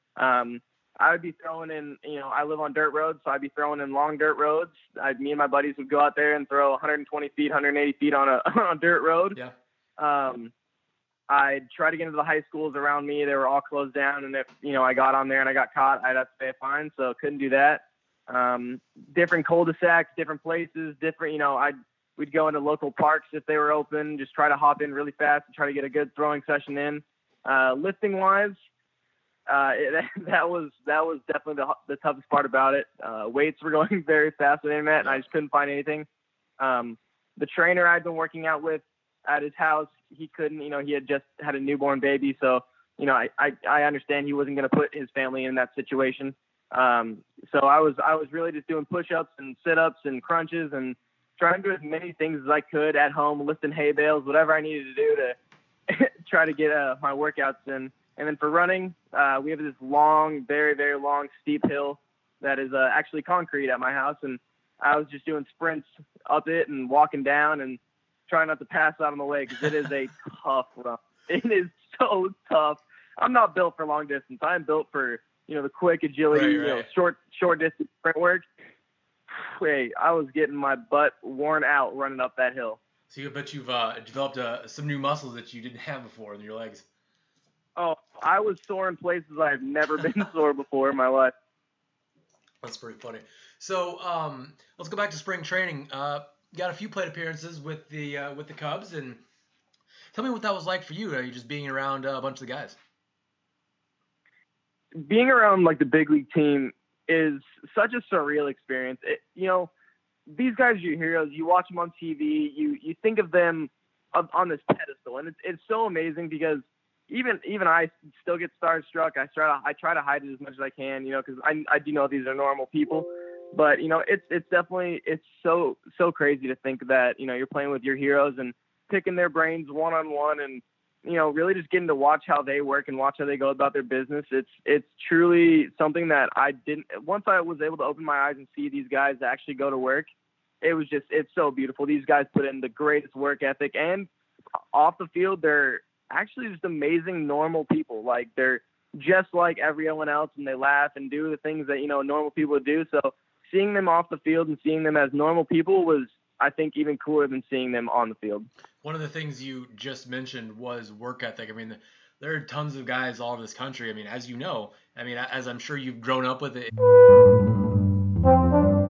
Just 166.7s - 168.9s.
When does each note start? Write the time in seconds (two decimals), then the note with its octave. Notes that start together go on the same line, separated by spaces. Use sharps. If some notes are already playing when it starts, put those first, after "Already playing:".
Already playing: A2
166.80 B4
167.09 G2
167.16 A2
167.25 G2
167.33 A2
167.40 G2
167.47 A2
167.55 G2
167.64 A2
167.71 G2
168.16 E2
168.24 F2 C4
168.43 F2
168.52 D4
168.62 G2